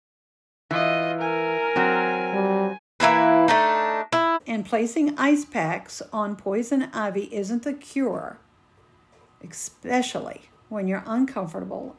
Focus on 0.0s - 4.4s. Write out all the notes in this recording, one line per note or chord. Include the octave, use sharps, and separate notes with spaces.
E3 F4 D#5
A#4 G#5
F#3 C4
G3
E3 A#3 E4 B4
A3 D4 D#4
E4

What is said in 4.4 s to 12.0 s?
and placing ice packs on poison ivy isn't the cure, especially when you're uncomfortable